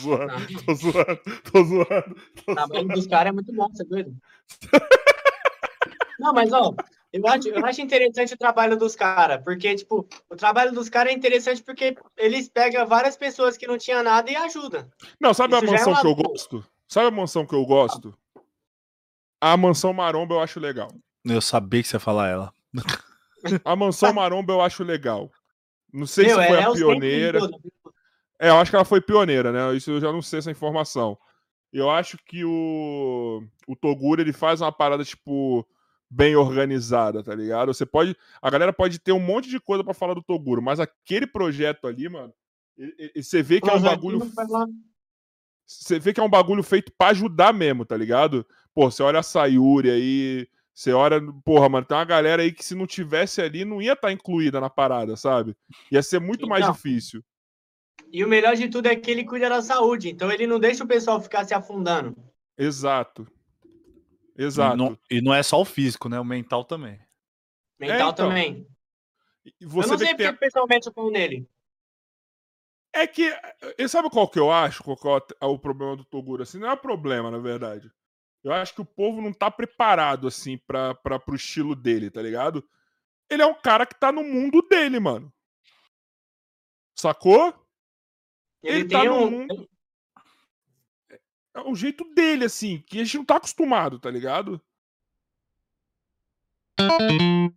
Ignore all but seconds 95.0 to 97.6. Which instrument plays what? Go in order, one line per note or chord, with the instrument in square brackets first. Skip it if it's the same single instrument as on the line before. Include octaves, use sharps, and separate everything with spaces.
[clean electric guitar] G3
E4
A3
D#3
F3